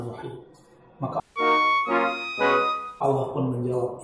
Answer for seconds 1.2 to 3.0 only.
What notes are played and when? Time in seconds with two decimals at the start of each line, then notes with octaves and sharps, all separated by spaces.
1.37 A#3 D#4 F#4 A#4 C#6
1.88 F#3 A#3 C#4 F4 D#6
2.38 B2 G#3 C#4 F#4 B4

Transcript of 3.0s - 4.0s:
Allah pun menjawab,